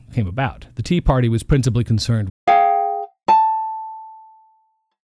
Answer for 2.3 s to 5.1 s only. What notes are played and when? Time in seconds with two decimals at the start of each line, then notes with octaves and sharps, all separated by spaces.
2.47 G#4 F5 G5
3.28 A5